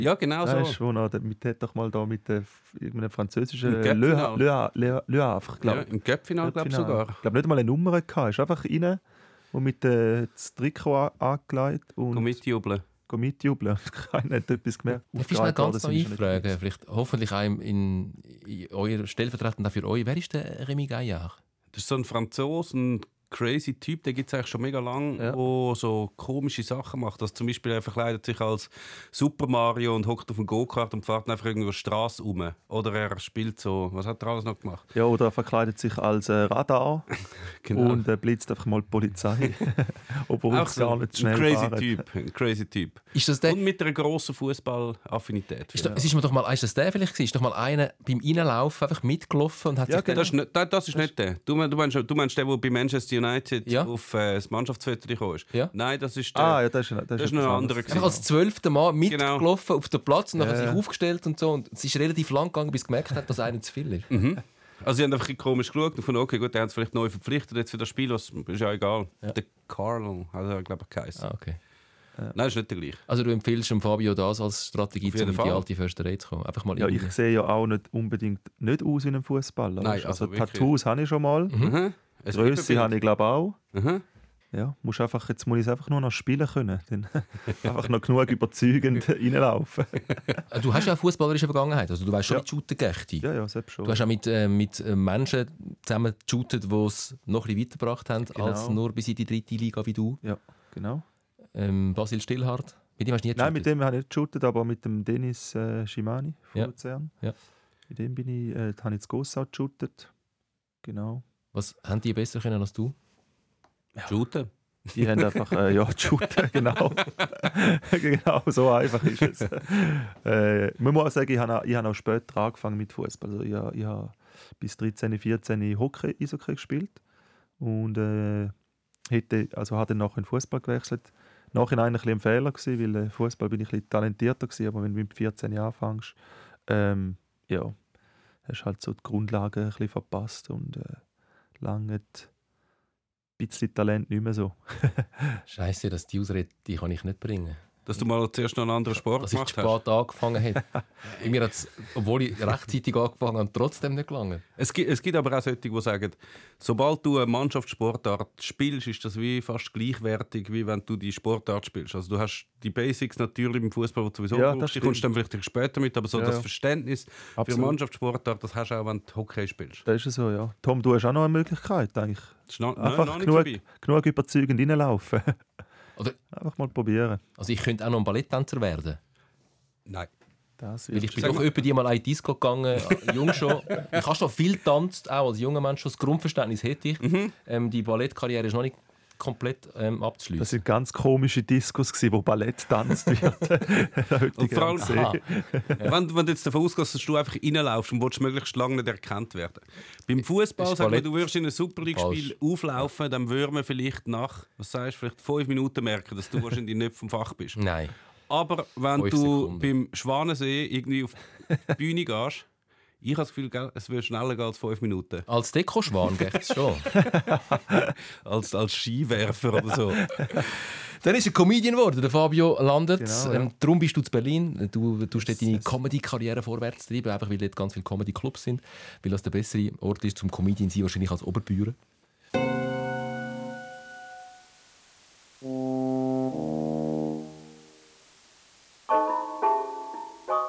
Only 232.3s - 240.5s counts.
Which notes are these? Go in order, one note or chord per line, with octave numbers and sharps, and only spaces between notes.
D#2 C3 C5 F#5
C3
D#2
D#4 A4 C5 D#5 A5 C#6
E4 B5
C#4 F4 G4 G#4 E5 A5
E4
F#4 C5 D#5 G#5 C#6 D#6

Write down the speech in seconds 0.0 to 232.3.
Ja, genau so. Weißt du, wo er mit, hat doch mal da mit der, irgendeinem französischen Le, Le, Cup-Final. Le, Le Havre, ja, glaube Im Cup-Final, glaube ich sogar. Ich glaube nicht mal eine Nummer gehabt. Er ist einfach rein und mit dem Trikot an- angelegt und Komm mitjubeln. go mitjubeln. Keiner hat etwas gemerkt. Darf ich schnell Aufgereiht ganz nicht. einfragen? Vielleicht hoffentlich einem in, in euer stellvertretend auch für euch. Wer ist der Remy Gaillard? Das ist so ein Franzose, ein crazy Typ, der gibt es eigentlich schon mega lang, Ja. der so komische Sachen macht. Also zum Beispiel er verkleidet sich als Super Mario und hockt auf dem Go-Kart und fährt einfach irgendwo die Straße um. Oder er spielt so, was hat er alles noch gemacht? Ja, oder er verkleidet sich als äh, Radar Genau. und äh, blitzt einfach mal die Polizei. Obwohl es so gar nicht ein schnell crazy fahren. Typ, ein crazy Typ. Ist das der? Und mit einer grossen Fußballaffinität. Ist, da- ist mir doch mal, ist das der vielleicht gewesen? Ist doch mal einer beim Reinlaufen einfach mitgelaufen und hat Ja, sich Das ist, nicht, das- das ist nicht der. Du, du, meinst, du meinst den, der bei Manchester United Ja. auf äh, das Mannschaftsfoto gekommen ist? Ja. Nein, das ist der. Ah, ja, das ist, das Das ist noch ein anderer einfach als zwölfte Mal mitgelaufen auf den Platz und dann hat Ja. sich aufgestellt und so. Und es ist relativ lang gegangen, bis er gemerkt hat, dass einer zu viel ist. Also sie haben einfach ein komisch geschaut und gefunden, okay, gut, der hat es vielleicht neu verpflichtet jetzt für das Spiel, was ist ja egal. Der Carl hat er, glaube ich, geheißen. Ah, okay. Nein, das ist nicht der gleiche. Also du empfiehlst dem Fabio das als Strategie, um in die alte Försterei zu kommen. Einfach mal Ja, ich sehe ja auch nicht unbedingt nicht aus wie ein Fußballer. Nein, also also. Tattoos habe ich schon mal. Mhm. Ein Größe habe ich glaube auch. Mhm. ja, musst einfach, jetzt muss ich es einfach nur noch spielen können. Dann einfach noch genug überzeugend reinlaufen. Äh, Du hast ja eine fußballerische Vergangenheit. Also du weißt schon, Ja. wie shooten geht. Ja, ja, selbst schon. Du hast auch mit, äh, mit äh, Menschen zusammen geshootet, die es noch ein bisschen weitergebracht haben, Genau. als nur bis in die dritte Liga wie du. Ja, genau. Ähm, Basil Stillhardt. Mit dem hast du nie Nein, mit dem habe ich nicht geshootet, aber mit dem Dennis äh, Schimani von Ja. Luzern. Ja. Mit dem bin ich, äh, habe ich das Gossau geshootet. Genau. Was haben die besser können als du? Shooten. Die haben einfach, äh, ja, shooten, genau. genau, so einfach ist es. äh, man muss auch sagen, ich habe auch, ich habe auch später angefangen mit Fußball. Also ich, habe- ich habe bis 13, 14 Hockey, Eishockey gespielt und äh, hätte, also habe dann nachher in Fußball gewechselt. Nachhinein ein bisschen ein Fehler gewesen, weil äh, Fußball bin ich ein talentierter gewesen, aber wenn du mit 14 Jahren anfängst, ähm, ja, hast halt so die Grundlagen ein bisschen verpasst und äh, lange bisschen Talent nicht mehr so. Scheiße, dass die Ausrede die kann ich nicht bringen. Dass du mal zuerst noch einen anderen Sport Dass ich gemacht hast. spät angefangen habe. Mir hat's, obwohl ich rechtzeitig angefangen habe, trotzdem nicht gelangen. Es gibt, es gibt aber auch solche, die sagen, sobald du eine Mannschaftssportart spielst, ist das wie fast gleichwertig, wie wenn du die Sportart spielst. Also du hast die Basics natürlich im Fußball, die du sowieso Ja, das brauchst, die kommst dann vielleicht später mit, aber so Ja, das ja. Verständnis für Absolut. Mannschaftssportart, das hast du auch, wenn du Hockey spielst. Das ist ja so, ja. Tom, du hast auch noch eine Möglichkeit, eigentlich. Das ist noch, nein, Einfach noch nicht genug, genug überzeugend reinlaufen. Oder, Einfach mal probieren. also ich könnte auch noch ein Balletttänzer werden. Nein. Das Weil ich bin doch über die mal in Disco gegangen, jung schon. Ich habe schon viel getanzt, auch als junger Mensch schon. Das Grundverständnis hätte ich. Mhm. Ähm, die Ballettkarriere ist noch nicht komplett ähm, Das abzuschließen. sind ganz komische Diskos, gewesen, wo Ballett tanzt wird. Und vor allem, wenn, wenn du jetzt davon ausgehst, dass du einfach reinlaufst und willst möglichst lange nicht erkannt werden. Beim Fußball, wir, Ballett du würdest in einem Super League-Spiel auflaufen, dann würde man vielleicht nach, was sagst du, vielleicht fünf Minuten merken, dass du wahrscheinlich nicht vom Fach bist. Nein. Aber wenn du Sekunden. beim Schwanensee irgendwie auf die Bühne gehst, ich habe das Gefühl, es wird schneller gehen als fünf Minuten. Als Dekoschwan geht es schon. Als, als Skiwerfer oder so. Dann ist er Comedian geworden, der Fabio Landet. Genau, ja. ähm, darum bist du zu Berlin. Du tust dort deine Comedy-Karriere vorwärts treiben, einfach weil dort ganz viele Comedy-Clubs sind. Weil das der bessere Ort ist zum Comedian sein, wahrscheinlich als Oberbühne.